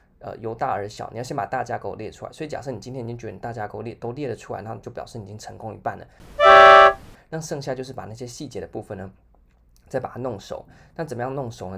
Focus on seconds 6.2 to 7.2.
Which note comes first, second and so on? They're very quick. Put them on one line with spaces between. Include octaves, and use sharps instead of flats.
D5 E5 G4 C#5